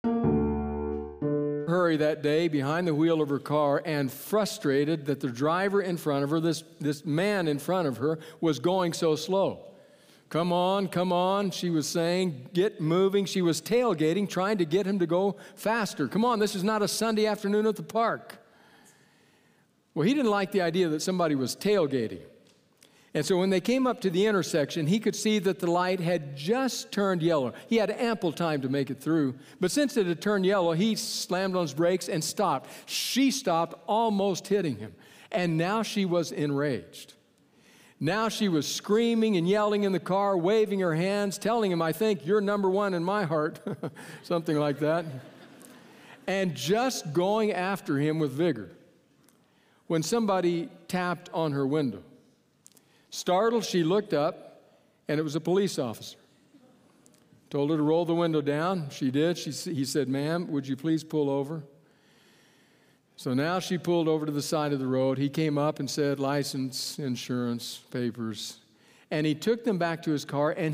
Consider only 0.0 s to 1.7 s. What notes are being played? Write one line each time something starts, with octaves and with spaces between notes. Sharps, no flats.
A#3
D2
D3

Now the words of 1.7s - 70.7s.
hurry that day behind the wheel of her car and frustrated that the driver in front of her, this, this man in front of her, was going so slow. Come on, come on, she was saying, get moving. She was tailgating, trying to get him to go faster. Come on, this is not a Sunday afternoon at the park. Well, he didn't like the idea that somebody was tailgating. And so when they came up to the intersection, he could see that the light had just turned yellow. He had ample time to make it through. But since it had turned yellow, he slammed on his brakes and stopped. She stopped, almost hitting him. And now she was enraged. Now she was screaming and yelling in the car, waving her hands, telling him, I think you're number one in my heart, something like that. and just going after him with vigor. When somebody tapped on her window, Startled, she looked up, and it was a police officer. Told her to roll the window down. She did. She, he said, Ma'am, would you please pull over? So now she pulled over to the side of the road. He came up and said, License, insurance, papers. And he took them back to his car and